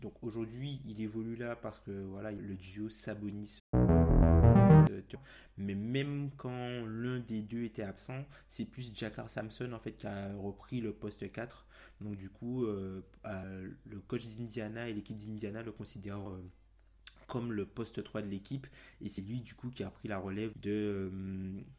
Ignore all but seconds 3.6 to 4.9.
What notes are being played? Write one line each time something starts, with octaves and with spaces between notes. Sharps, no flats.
B1
E2
E1
E2
A#2
G3
D#3